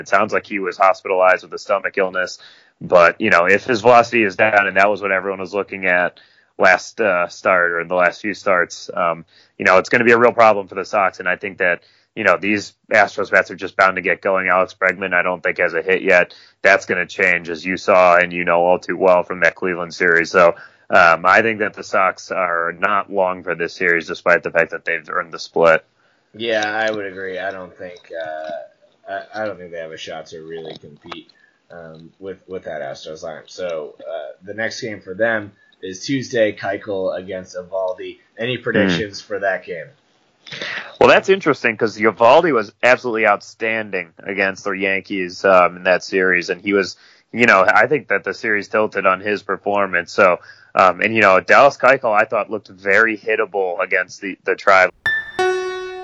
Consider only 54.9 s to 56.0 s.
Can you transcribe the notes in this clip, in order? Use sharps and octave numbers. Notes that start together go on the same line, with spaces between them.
A6
F#4